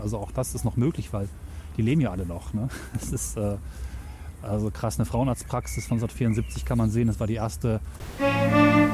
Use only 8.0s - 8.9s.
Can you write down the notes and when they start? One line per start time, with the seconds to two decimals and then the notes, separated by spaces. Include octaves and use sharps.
8.20 A2 F3 C#4
8.51 D4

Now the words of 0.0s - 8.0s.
Also auch das ist noch möglich, weil die leben ja alle noch. Ne? Das ist äh, also krass. Eine Frauenarztpraxis von 1974 kann man sehen. Das war die erste